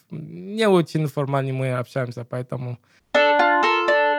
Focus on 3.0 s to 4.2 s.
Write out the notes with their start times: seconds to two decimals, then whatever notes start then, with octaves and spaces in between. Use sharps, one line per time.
3.15 D4 A4
3.39 F4
3.63 A4 A#4
3.88 D4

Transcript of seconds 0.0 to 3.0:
не очень формально мы общаемся, поэтому...